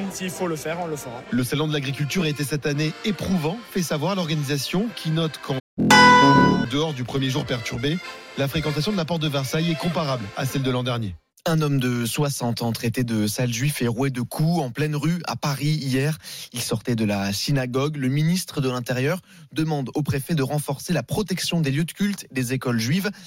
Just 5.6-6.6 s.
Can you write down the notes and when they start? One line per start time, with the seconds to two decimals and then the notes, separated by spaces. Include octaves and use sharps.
5.78 E1
5.91 B4
6.22 C#3
6.35 D1